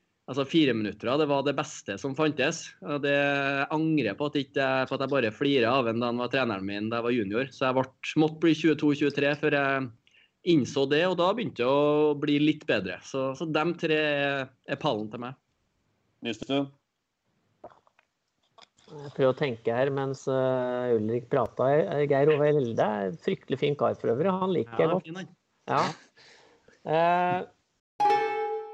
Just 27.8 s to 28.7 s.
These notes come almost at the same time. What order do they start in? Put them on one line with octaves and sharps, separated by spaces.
G#5 G4 A4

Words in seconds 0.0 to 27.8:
Altså Fire minutter det var det beste som fantes. og Det angrer på at, ikke, at jeg bare flira av ham da han var treneren min da jeg var junior. Så jeg ble, måtte bli 22-23 før jeg innså det, og da begynte det å bli litt bedre. Så, så de tre er, er pallen til meg. Nystuen? Jeg prøver å tenke her mens eh, Ulrik prata. Geir Ove Helde er en fryktelig fin kar for øvrig. Han liker jeg Ja, godt. fin. Ja. Uh,